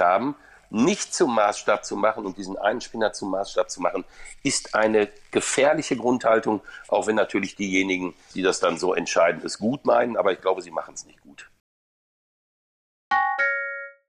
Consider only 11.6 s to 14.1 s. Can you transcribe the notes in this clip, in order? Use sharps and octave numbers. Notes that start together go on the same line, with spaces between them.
G5 G#5 C#6 F#6 A#6
C#5 F6 G#6 A#6 C#7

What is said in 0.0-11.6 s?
haben, nicht zum Maßstab zu machen und diesen einen Spinner zum Maßstab zu machen, ist eine gefährliche Grundhaltung, auch wenn natürlich diejenigen, die das dann so entscheiden, es gut meinen, aber ich glaube, sie machen es nicht gut.